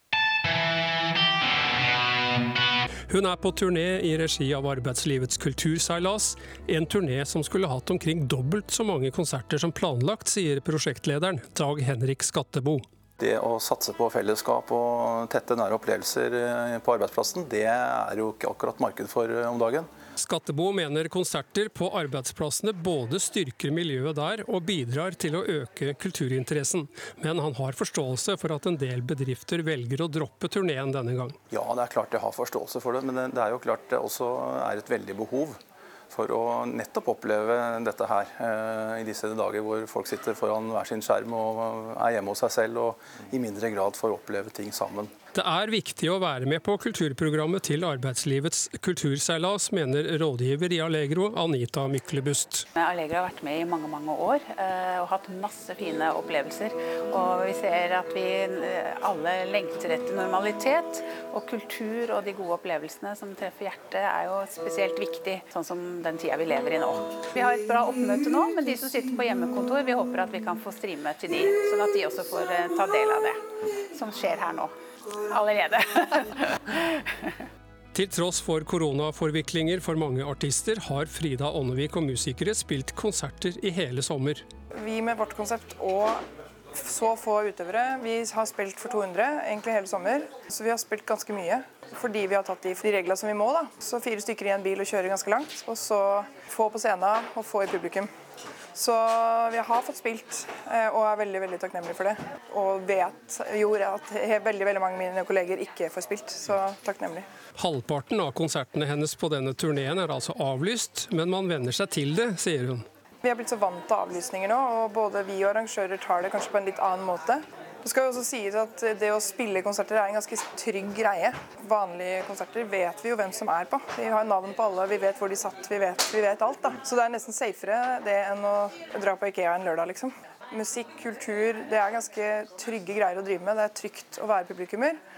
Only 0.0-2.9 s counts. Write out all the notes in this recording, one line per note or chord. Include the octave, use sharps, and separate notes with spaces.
A5
E3
G4
B2 D3
B2
F#4 B4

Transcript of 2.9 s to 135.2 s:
Hun er på turné i regi av Arbeidslivets kulturseilas, en turné som skulle hatt omkring dobbelt så mange konserter som planlagt, sier prosjektlederen Dag Henrik Skattebo. Det å satse på fellesskap og tette, nære opplevelser eh, på arbeidsplassen, det er jo ikke akkurat marked for eh, om dagen. Skattebo mener konserter på arbeidsplassene både styrker miljøet der og bidrar til å øke kulturinteressen. Men han har forståelse for at en del bedrifter velger å droppe turneen denne gang. Ja, det er klart jeg har forståelse for det, men det er jo klart det også er et veldig behov for å nettopp oppleve dette her eh, i disse dager hvor folk sitter foran hver sin skjerm og er hjemme hos seg selv og i mindre grad får oppleve ting sammen. Det er viktig å være med på kulturprogrammet til arbeidslivets kulturseilas, mener rådgiver i Allegro, Anita Myklebust. Allegro har vært med i mange mange år eh, og hatt masse fine opplevelser. Og vi ser at vi eh, alle lengter etter normalitet. Og kultur og de gode opplevelsene som treffer hjertet er jo spesielt viktig, sånn som den tida vi lever i nå. Vi har et bra oppmøte nå, men de som sitter på hjemmekontor, vi håper at vi kan få streame til de, sånn at de også får eh, ta del av det som skjer her nå allerede. Til tross for koronaforviklinger for mange artister, har Frida Ånnevik og musikere spilt konserter i hele sommer. Vi med vårt konsept og så få utøvere. Vi har spilt for 200 egentlig hele sommer, så vi har spilt ganske mye. Fordi vi har tatt de reglene som vi må. da. Så fire stykker i en bil og kjøre ganske langt. Og så få på scenen og få i publikum. Så vi har fått spilt eh, og er veldig veldig takknemlige for det. Og vet jo at veldig veldig mange av mine kolleger ikke får spilt, så takknemlig. Halvparten av konsertene hennes på denne turneen er altså avlyst, men man venner seg til det, sier hun. Vi har blitt så vant til avlysninger nå, og både vi og arrangører tar det kanskje på en litt annen måte. Det skal jo også sies at Det å spille konserter er en ganske trygg greie. Vanlige konserter vet vi jo hvem som er på. Vi har navn på alle, vi vet hvor de satt, vi vet, vi vet alt. da. Så det er nesten safere det enn å dra på Ikea en lørdag, liksom. Musikk, kultur, det er ganske trygge greier å drive med. Det er trygt å være publikummer,